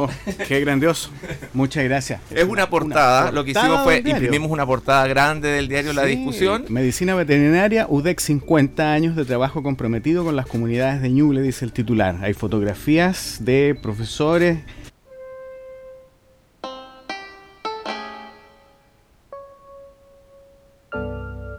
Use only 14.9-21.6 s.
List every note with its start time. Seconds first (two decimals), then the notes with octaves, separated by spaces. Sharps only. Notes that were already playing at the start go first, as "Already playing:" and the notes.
15.08 C5
16.64 C4
17.09 G4
17.65 A4
17.86 A3 C#4 G4 G#4
19.32 C#5
20.92 C2 G2 B3 A4 D5 F6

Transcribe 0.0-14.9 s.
Oh, qué grandioso. Muchas gracias. Es una portada, lo que hicimos fue imprimimos una portada grande del diario La Discusión. Medicina veterinaria, UDEC 50 años de trabajo comprometido con las comunidades de Ñuble, dice el titular. Hay fotografías de profesores,